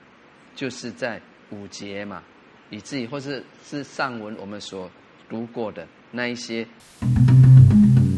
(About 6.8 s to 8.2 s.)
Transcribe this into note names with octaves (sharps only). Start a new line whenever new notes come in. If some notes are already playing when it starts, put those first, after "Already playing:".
E1
B2
C3
C3
G1
G#3
C3
F#2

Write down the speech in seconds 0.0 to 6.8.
就是在五节嘛，以至于或是是上文我们所读过的那一些。